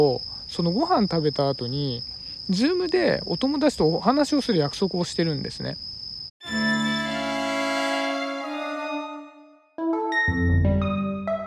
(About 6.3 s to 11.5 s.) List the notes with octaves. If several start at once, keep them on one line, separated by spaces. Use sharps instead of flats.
D2 E4 A6
C#4 F5
D4 D#5 D#6
E4
A4
A#6
F2
G1
G3
D#6
E5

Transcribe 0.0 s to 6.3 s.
日そのご飯食べた後に Zoom でお友達とお話をする約束をしてるんですね。